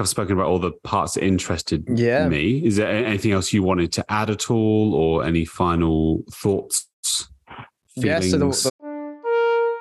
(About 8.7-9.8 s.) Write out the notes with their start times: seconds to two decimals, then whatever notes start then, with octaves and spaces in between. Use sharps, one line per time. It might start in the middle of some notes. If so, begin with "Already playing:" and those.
8.81 D4
9.24 A#4